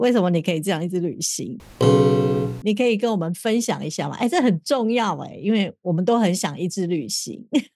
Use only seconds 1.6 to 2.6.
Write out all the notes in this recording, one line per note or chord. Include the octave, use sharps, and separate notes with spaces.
B1 C#3